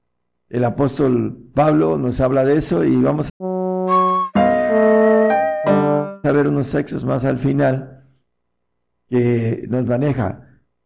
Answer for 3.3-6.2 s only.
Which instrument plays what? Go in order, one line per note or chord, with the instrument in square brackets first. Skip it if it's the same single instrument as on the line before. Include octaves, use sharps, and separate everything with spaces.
[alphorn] F#3
[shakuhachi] C#6
[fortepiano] B1 F5 [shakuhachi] D#5
[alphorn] A3
[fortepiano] G5
[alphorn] D3 [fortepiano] G3